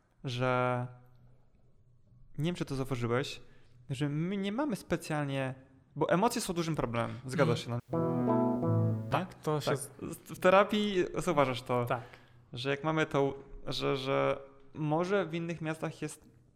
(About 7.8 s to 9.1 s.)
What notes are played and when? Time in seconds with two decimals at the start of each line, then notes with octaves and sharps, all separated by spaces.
7.93 B2 E3
8.27 A3 E4
8.62 A2 E3